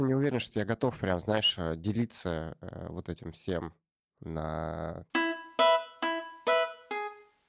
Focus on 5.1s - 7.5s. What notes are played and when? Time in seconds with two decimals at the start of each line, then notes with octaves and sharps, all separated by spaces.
5.15 E4
5.59 B4 E5
6.02 E4
6.47 B4 E5
6.91 G#4